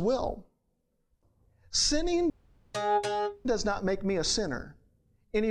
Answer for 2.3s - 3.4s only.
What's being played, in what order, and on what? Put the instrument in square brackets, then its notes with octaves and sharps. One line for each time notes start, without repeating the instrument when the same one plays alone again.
[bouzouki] G#3 G#4
G#3 G#4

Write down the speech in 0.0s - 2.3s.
will. Sinning